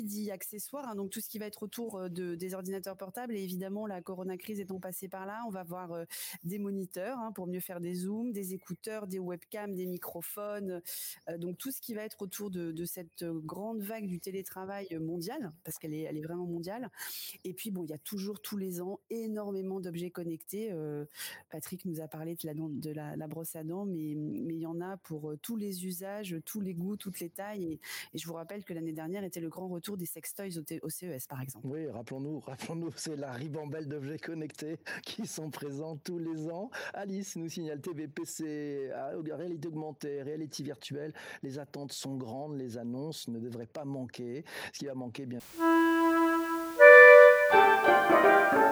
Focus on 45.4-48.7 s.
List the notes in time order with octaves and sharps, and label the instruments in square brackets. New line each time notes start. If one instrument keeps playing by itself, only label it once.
[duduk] E4
[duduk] B4 [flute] D5
[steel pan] G4 A4 G5 A5 D6
F4 D5 G5
E4 F4 D5 D#5
G4 F5 G5
C#4 A4